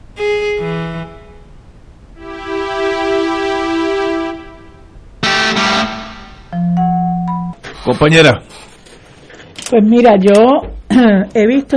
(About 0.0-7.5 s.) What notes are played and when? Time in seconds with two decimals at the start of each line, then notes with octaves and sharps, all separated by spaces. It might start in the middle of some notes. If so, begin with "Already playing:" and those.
0.18 G#4
0.59 E3
2.14 E4 G4
5.23 A3 G4
5.57 A2 G3
6.53 F3
6.77 F#5
7.28 B5